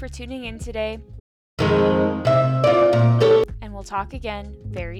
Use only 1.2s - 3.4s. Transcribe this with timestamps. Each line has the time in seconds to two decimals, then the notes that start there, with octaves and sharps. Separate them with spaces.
1.59 F2 D#3 G#3
2.25 C3 E5
2.64 F4 D5
2.93 A#2
3.20 G4 A4 C#5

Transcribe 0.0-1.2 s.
for tuning in today,